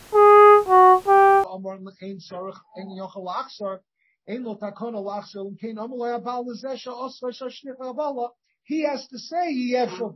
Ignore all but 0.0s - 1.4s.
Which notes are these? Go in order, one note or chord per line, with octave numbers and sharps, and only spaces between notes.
G#4
F#4
G4